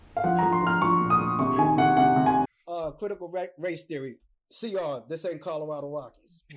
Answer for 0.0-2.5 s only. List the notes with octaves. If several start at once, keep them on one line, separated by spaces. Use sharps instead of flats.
F5
F3 F#5
F3 A#5
C6
F3 F6
F3 C#6
A#2
D#6
A#2
C3 C#6
D#3 G#5
C3 F#5
C3 F#5
C3
G#5